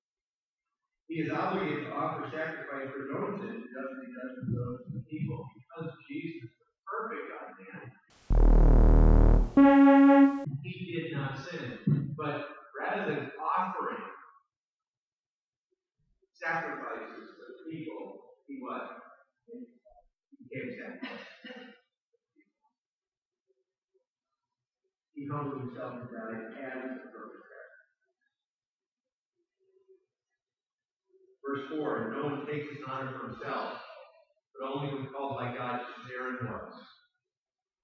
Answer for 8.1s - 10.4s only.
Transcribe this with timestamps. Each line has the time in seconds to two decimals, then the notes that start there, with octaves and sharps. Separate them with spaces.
8.30 D#1
9.57 C#4